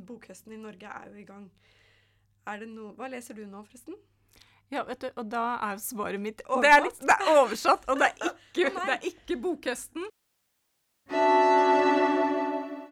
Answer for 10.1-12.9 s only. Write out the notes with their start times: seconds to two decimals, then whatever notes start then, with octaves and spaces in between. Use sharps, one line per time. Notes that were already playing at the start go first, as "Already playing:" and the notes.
11.09 C#4 D4 F#4 E5 A5